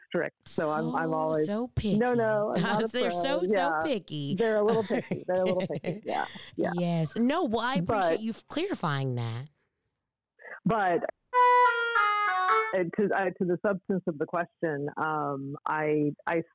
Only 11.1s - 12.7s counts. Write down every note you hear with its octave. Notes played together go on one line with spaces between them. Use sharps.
B4
A#4
G#4
F#4
A4